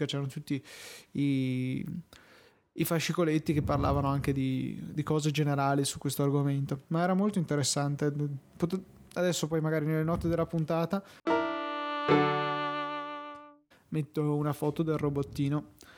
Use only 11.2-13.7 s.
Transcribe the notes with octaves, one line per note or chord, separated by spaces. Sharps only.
D4 E4 A#4
D3 F#3 A4